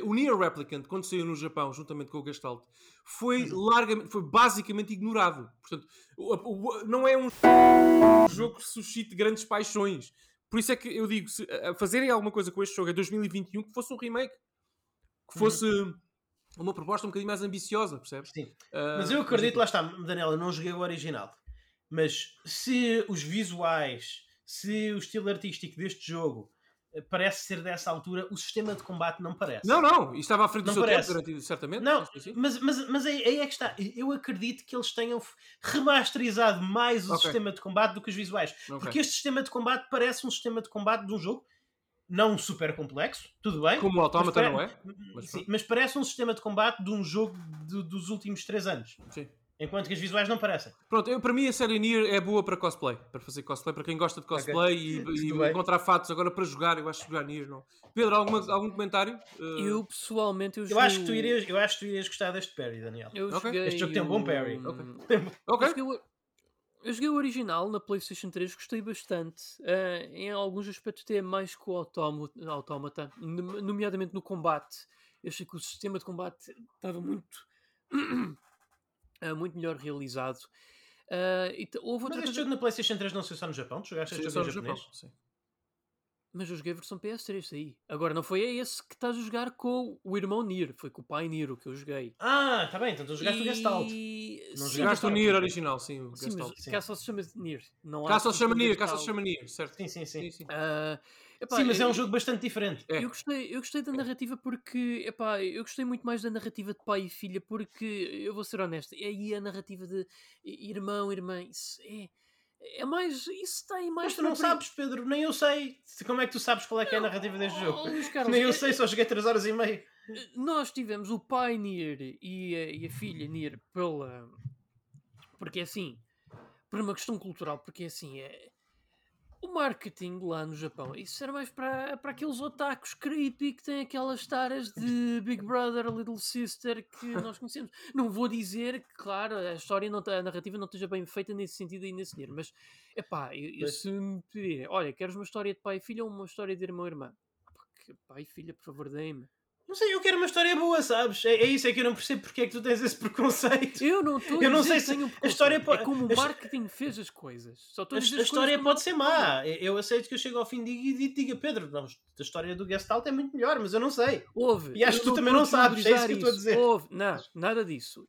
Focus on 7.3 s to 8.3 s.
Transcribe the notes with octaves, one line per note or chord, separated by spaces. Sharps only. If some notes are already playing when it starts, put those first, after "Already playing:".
F#3 B3 E4 F#5 B5
A3 E4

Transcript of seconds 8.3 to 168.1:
jogo que suscite grandes paixões. Por isso é que eu digo, se a fazerem alguma coisa com este jogo em 2021, que fosse um remake. Que fosse uma proposta um bocadinho mais ambiciosa, percebes? Sim. Ah, Mas eu acredito, lá está, Daniel, eu não joguei o original. Mas se os visuais, se o estilo artístico deste jogo eh, parece ser dessa altura, o sistema de combate não parece. Não, não, e estava à frente do Não seu parece. tempo, garantido, certamente. Não, mas, mas, mas aí, aí é que está. Eu acredito que eles tenham remasterizado mais o Ok. sistema de combate do que os visuais. Ok. Porque este sistema de combate parece um sistema de combate de um jogo não super complexo, tudo bem. Como o Automata mas não é? Mas Sim, mas parece um sistema de combate de um jogo de- dos últimos 3 anos. Sim. Enquanto que as visuais não parecem. Pronto, eu, para mim a série Nier é boa para cosplay, para fazer cosplay, para quem gosta de cosplay e, Tudo e bem. encontrar fatos agora para jogar, eu acho que jogar Nier não. Pedro, alguma, algum comentário? Uh, Eu pessoalmente eu, Eu joguei acho, que tu irias, eu acho que tu irias gostar deste parry, Daniel. Eu Ok. joguei Este jogo tem um bom parry. Ok. Eu Ok, joguei, o, eu joguei o original na PlayStation 3, gostei bastante. Ah, em alguns aspectos, até mais que o Automata, nom- nomeadamente no combate. Eu achei que o sistema de combate estava muito, ah, muito melhor realizado. E t- houve outra Mas este coisa- jogo na PlayStation 3 não saiu só no Japão? Tu jogaste este Sim, jogo no Japão. sim. Mas eu joguei a versão PS3 aí. Agora não foi esse que estás a jogar com o irmão Nier, foi com o pai Nier o que eu joguei. Ah, tá bem, então tu jogaste o Gestalt. E- Não Sim, Jogaste o Nier original, sim. o Sim, Gestalt. mas sim. cá só se chama de Nier. Não Cá só se chama Nier, cá só se chama Nier, certo? Sim, sim, sim. Ah, epá, Sim, mas é um jogo bastante diferente. É. Eu gostei, eu gostei da narrativa porque, epá, eu gostei muito mais da narrativa de pai e filha porque, eu vou ser honesto, é aí a narrativa de irmão, irmã, isso é, é mais, isso está aí mais Mas tu não sabes, Pedro, nem eu sei. Como é que tu sabes qual é que é a narrativa deste jogo? Oh, Carlos, Nem eu é- sei, só joguei 3 horas e meia. nós tivemos o pai Nier e a, e a filha Nier pela. Porque é assim, por uma questão cultural, porque é assim, é. O marketing lá no Japão, isso era mais para, para aqueles otakus creepy que têm aquelas taras de Big Brother, Little Sister que nós conhecemos. Não vou dizer que, claro, a história, não, tá- a narrativa não esteja bem feita nesse sentido e nesse dinheiro, mas é pá, eu, se me pedirem, olha, queres uma história de pai e filha ou uma história de irmão e irmã? Porque pai e filha, por favor, deem-me. Não sei, eu quero uma história boa, sabes? É, é isso, é que eu não percebo porque é que tu tens esse preconceito. Eu não estou Eu não sei se- tenho a história É como o marketing fez as coisas. Só A, a história pode ser má. Eu aceito que eu chego ao fim diga- e diga, Pedro, não, a história do Gestalt é muito melhor, mas eu não sei. Houve. E acho que tu também não sabes, é isso que eu estou a dizer. Houve. Não, nada disso.